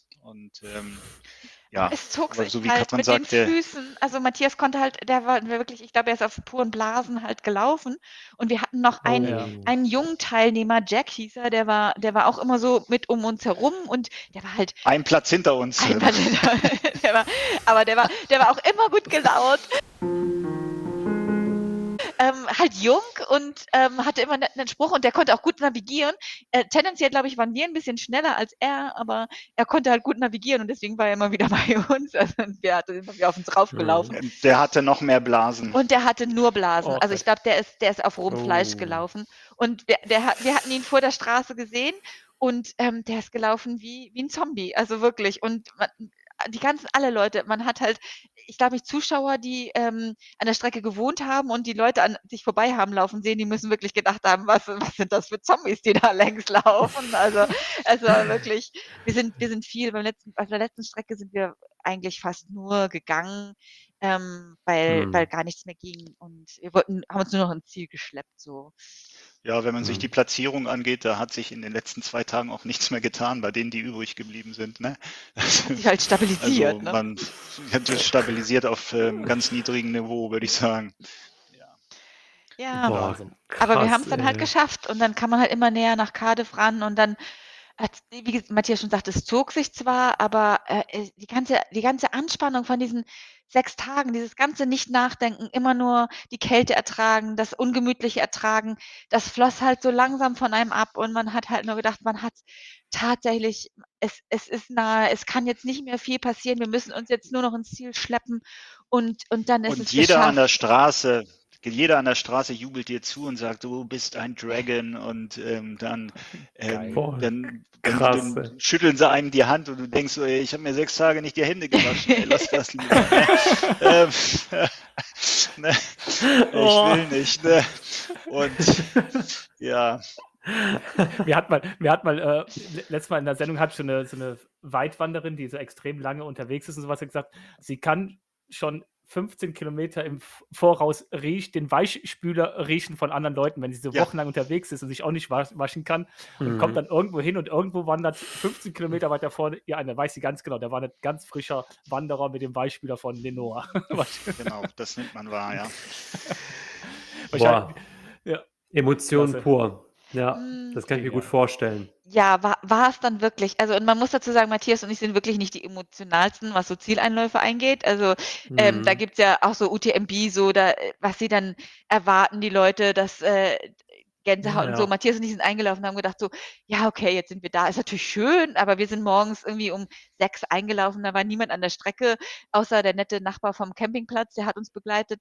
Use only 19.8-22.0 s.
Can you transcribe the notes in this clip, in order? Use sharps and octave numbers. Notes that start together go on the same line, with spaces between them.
F3
F3
D#3
F3
G#3
G#3
G#3